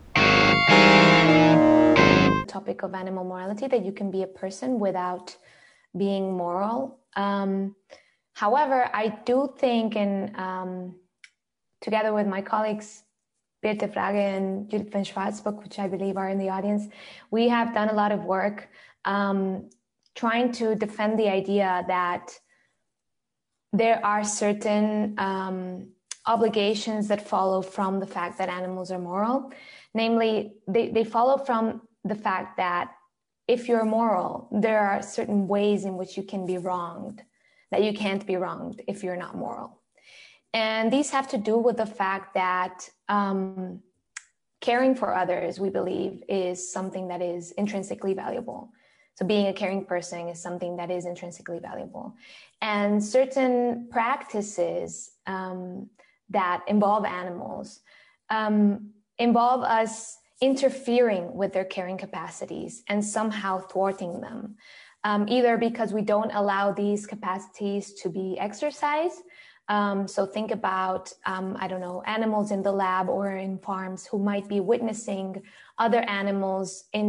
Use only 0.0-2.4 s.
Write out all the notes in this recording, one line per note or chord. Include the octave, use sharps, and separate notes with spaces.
G#1 D#3 F#3 F5 C#6
G#2 E3 G3 C4 A#4 G#5
A#2 D#4
G#1 F#3 C#4 C5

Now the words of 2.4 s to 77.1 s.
topic of animal morality. That you can be a person without being moral. Um, however, I do think, and um, together with my colleagues Birte Wrage and Judith Benz-Schwarzburg, which I believe are in the audience, we have done a lot of work um, trying to defend the idea that there are certain um, obligations that follow from the fact that animals are moral. Namely, they, they follow from the fact that if you're moral, there are certain ways in which you can be wronged, that you can't be wronged if you're not moral. And these have to do with the fact that um, caring for others, we believe, is something that is intrinsically valuable. So being a caring person is something that is intrinsically valuable. And certain practices um, that involve animals um, involve us interfering with their caring capacities and somehow thwarting them. Um, either because we don't allow these capacities to be exercised. Um, so think about, um, I don't know, animals in the lab or in farms who might be witnessing other animals in